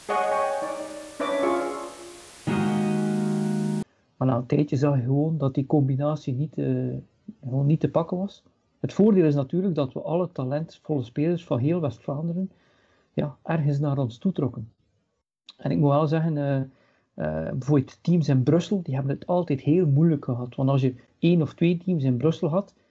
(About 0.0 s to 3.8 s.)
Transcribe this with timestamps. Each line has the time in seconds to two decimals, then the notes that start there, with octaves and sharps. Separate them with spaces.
0.09 G#4 C#5 D#5 F#5 C#6
0.31 C#5 G5 G#5 C#6
0.62 D#4 D5
1.20 C#4 D4 B4 C#5 E5 D6
1.43 F4 G#4 D5 C#6 E6
2.47 D#3 G#3 A#3 F#4 G4 D#5